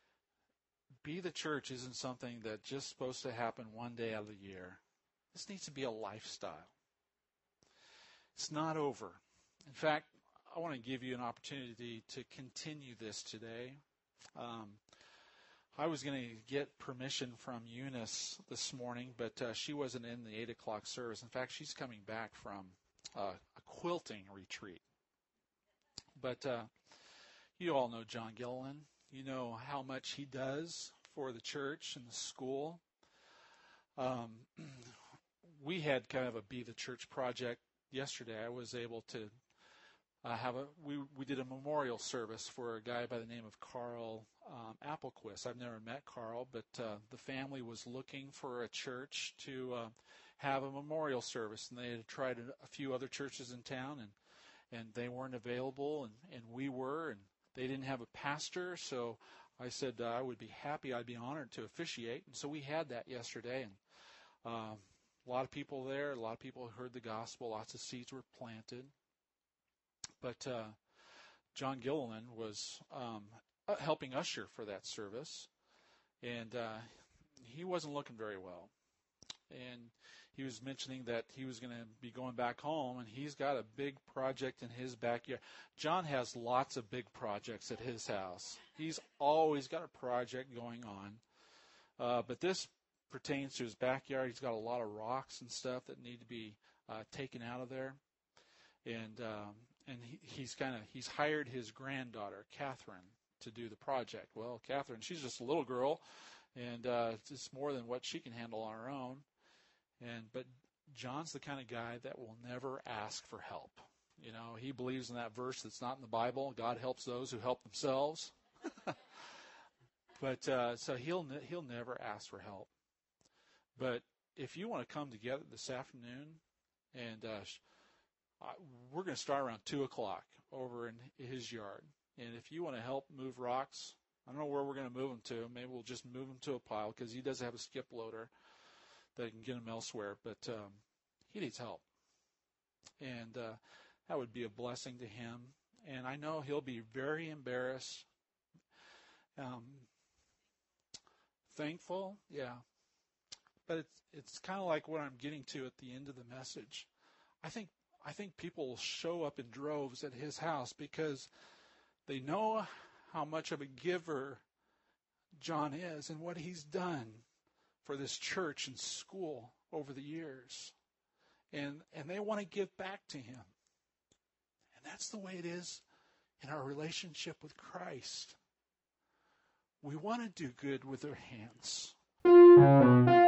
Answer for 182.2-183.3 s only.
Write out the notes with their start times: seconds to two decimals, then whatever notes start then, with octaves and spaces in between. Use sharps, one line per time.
182.25 F4
182.57 C#3
182.80 B2
183.07 F4